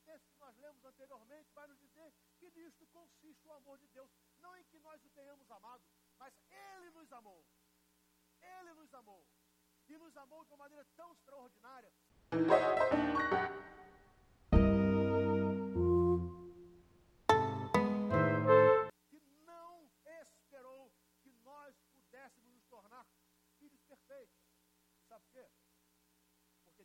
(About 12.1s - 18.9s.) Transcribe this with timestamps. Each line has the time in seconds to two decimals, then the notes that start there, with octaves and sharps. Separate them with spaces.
12.32 D#3 E3
12.48 F#4 G#4 C5 C#5 D#5 E5
12.77 C5 D#5 E5
12.91 D#2 D4
13.15 C#6 F#6 A#6
13.31 F#2 G4 F#5
14.53 G2 G3 C4 E4 A#4 D#5
15.76 F2 F4
17.29 G#2 C3 A4
17.74 G#3 B3
18.10 E2 A2 D#3 C5 E5
18.47 A4 C5